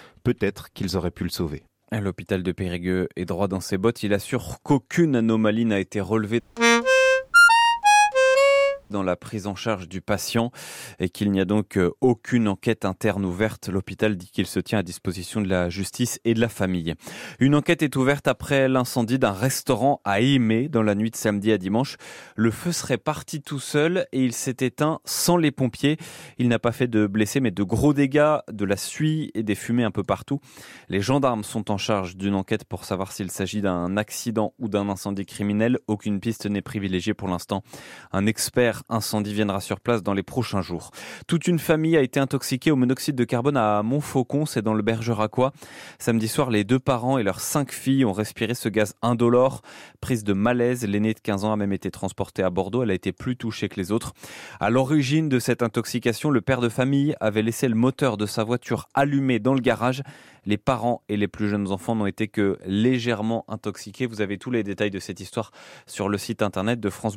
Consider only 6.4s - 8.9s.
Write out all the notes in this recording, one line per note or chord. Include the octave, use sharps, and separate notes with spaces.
A#3
C5
F6
A#5
G#5
C5
C#5